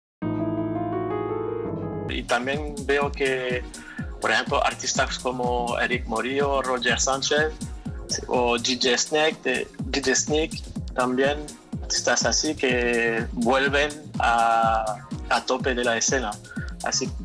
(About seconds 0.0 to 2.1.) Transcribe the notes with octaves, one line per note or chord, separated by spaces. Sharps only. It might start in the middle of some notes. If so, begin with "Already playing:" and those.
A1 A2 F3 D#4
E4
E4
F4
F#4
G#4
A4
A#4
G#1 G2 E3 A4
G#4
G#4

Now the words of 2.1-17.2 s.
Y también veo que, por ejemplo, artistas como Eric Morillo, Roger Sánchez o DJ Snake, DJ Snake también, artistas así que vuelven a, a tope de la escena. Así